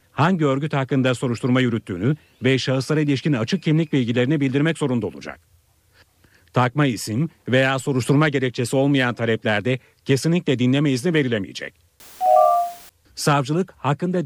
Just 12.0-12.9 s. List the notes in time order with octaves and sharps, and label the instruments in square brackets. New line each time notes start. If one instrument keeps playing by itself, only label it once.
[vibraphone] F#5
D#5
F5
D6
F5